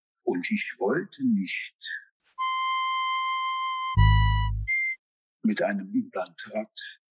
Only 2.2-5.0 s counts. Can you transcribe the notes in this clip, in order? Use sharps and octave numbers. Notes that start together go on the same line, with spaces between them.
C6
G#1 B5
C7